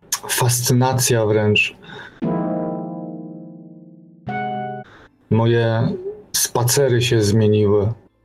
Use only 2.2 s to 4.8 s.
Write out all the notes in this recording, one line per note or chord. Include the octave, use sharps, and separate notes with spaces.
D#3 F3 G#3 A#3 C4 E4
C3 G#3 F#5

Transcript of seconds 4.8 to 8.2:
Moje spacery się zmieniły.